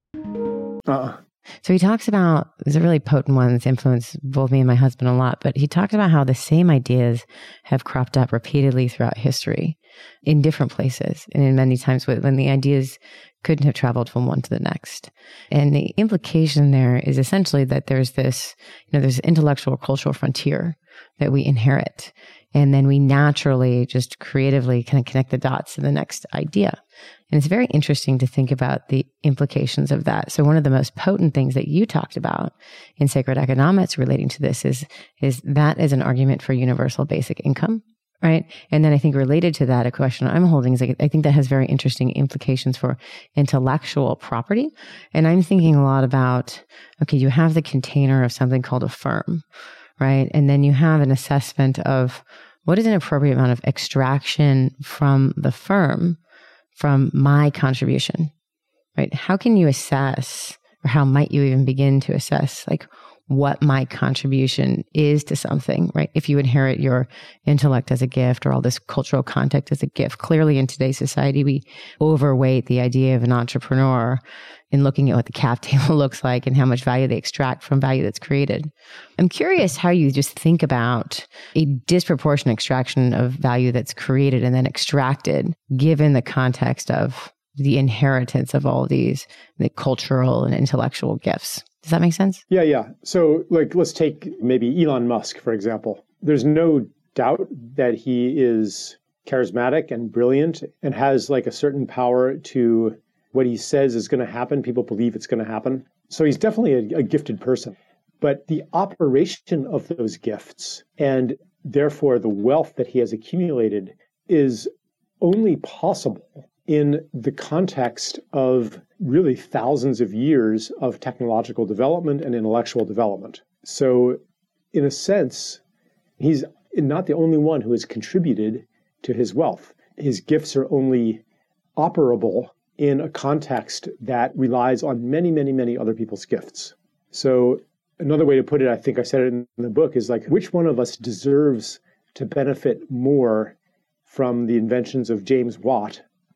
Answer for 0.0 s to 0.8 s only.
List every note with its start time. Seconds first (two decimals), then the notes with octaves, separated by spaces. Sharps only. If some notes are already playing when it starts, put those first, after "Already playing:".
0.14 D#4
0.24 G#3
0.35 A#4
0.45 C#4